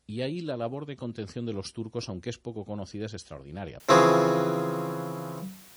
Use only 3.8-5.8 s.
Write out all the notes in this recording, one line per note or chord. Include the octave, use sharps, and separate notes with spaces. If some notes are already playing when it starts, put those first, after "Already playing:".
C#3 E3 F3 C4 F#4 G#4